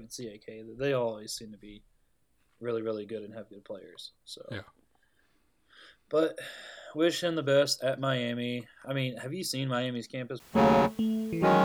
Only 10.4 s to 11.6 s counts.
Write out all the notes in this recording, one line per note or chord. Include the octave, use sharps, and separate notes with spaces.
D#2 C#3 F#3 A3
A3
E3
D#3 F#3 G#3 C#4